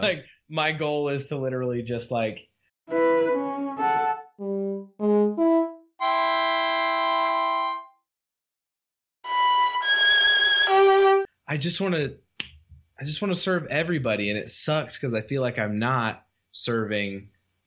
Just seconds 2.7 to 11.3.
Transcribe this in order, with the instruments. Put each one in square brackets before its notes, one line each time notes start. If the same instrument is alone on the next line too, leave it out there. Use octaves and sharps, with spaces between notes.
[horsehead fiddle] E4 B4
C#4
A4 F#5
[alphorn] G3
G#3
E4
[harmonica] E4 G5 C6
[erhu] B5
G#6
G4